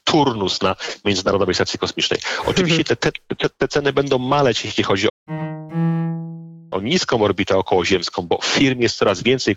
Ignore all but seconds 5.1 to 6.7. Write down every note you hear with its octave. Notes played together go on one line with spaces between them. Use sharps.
D#3
E3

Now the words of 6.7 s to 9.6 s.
o niską orbitę okołoziemską, bo firm jest coraz więcej,